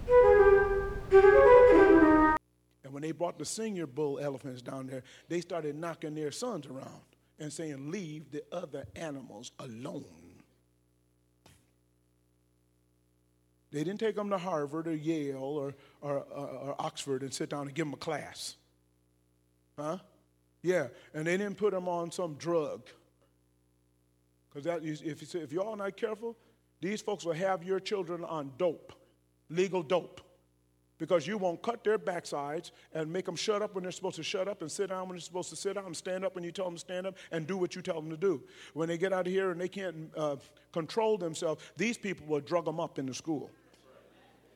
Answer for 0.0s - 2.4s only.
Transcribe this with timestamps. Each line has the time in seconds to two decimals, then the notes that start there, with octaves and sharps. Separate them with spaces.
0.08 B4
0.22 G#4
0.37 G4
1.12 G4
1.22 G#4
1.33 C#5
1.45 B4
1.67 G#4
1.73 E4
1.78 G4
1.89 E4
2.00 D#4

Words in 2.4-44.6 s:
And when they brought the senior bull elephants down there, they started knocking their sons around and saying, "Leave the other animals alone." They didn't take them to Harvard or Yale or, or, or, or Oxford and sit down and give them a class. Huh? Yeah, and they didn't put them on some drug. Because if, if y'all not careful, these folks will have your children on dope, legal dope. Because you won't cut their backsides and make them shut up when they're supposed to shut up and sit down when they're supposed to sit down and stand up when you tell them to stand up and do what you tell them to do. When they get out of here and they can't uh, control themselves, these people will drug them up in the school.